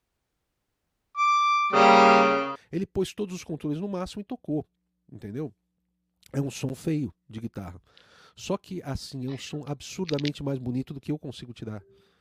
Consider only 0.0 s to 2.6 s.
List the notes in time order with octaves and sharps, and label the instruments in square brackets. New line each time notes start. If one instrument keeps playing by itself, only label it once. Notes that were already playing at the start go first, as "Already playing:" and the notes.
[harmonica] D6
[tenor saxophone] C#3 [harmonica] G3 A#3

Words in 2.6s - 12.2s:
Ele pôs todos os controles no máximo e tocou. Entendeu? É um som feio de guitarra. Só que, assim, é um som absurdamente mais bonito do que eu consigo tirar.